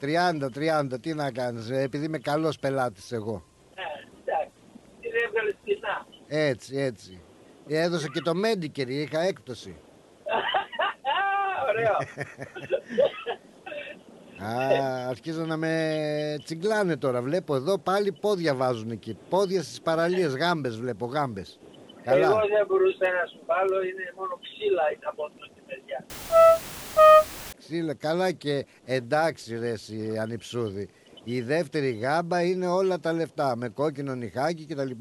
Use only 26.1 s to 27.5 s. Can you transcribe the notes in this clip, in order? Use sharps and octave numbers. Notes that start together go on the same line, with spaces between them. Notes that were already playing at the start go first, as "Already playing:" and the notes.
E5
D#5